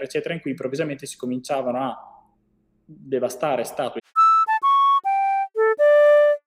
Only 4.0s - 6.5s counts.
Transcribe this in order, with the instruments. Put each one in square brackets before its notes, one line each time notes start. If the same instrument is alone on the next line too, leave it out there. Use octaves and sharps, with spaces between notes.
[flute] E6
A5
C#6
G5
A4
D5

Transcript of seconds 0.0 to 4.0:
eccetera, in cui improvvisamente si cominciavano a devastare statue